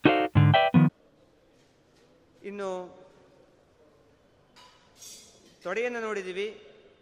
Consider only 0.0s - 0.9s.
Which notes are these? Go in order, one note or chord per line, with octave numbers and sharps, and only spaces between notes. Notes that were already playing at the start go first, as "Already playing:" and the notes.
D#4 F#4 A4 C5 D5 F5
G#2 D3
B4 D5 E5 G5
D#3 F3 B3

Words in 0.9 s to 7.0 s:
ಇನ್ನು ತೊಡೆಯನ್ನು ನೋಡಿದ್ದೀವಿ.